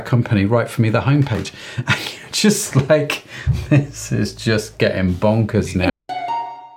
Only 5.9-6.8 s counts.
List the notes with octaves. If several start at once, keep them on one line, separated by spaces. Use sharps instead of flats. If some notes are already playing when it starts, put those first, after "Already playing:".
F#5
F5
A#5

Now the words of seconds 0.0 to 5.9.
company, write for me the homepage. just like, this is just getting bonkers now.